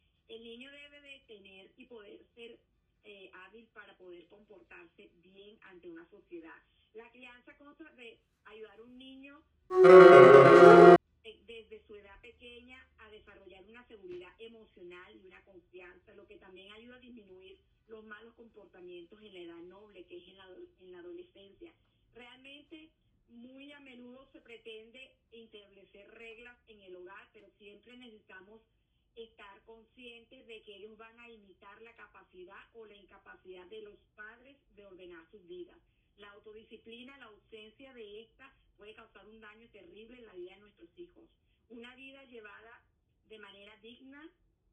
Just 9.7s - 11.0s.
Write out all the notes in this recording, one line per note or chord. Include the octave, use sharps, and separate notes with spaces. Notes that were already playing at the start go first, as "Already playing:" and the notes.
Already playing: F#4
F3
F#3
F3
C#3
C3
C#3
F3
F#4
G#4
A#4
F#4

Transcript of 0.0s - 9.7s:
El niño debe de tener y poder ser eh, hábil para poder comportarse bien ante una sociedad. La crianza consta de ayudar a un niño